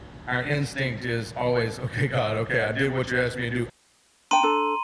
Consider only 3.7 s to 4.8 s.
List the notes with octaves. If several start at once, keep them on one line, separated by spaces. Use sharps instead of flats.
D4 G5 A#5 C6 D#7
D4 A4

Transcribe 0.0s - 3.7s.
Our instinct is always, okay, God, okay, I did what you asked me to do.